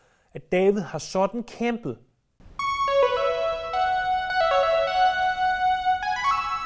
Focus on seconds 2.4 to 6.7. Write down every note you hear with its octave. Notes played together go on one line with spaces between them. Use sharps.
C#6
C#5
B4
E5
F#5
F#5
E5
C#5
E5
F#5
G#5
B5
C#6
E6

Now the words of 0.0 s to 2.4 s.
at David har sådan kæmpet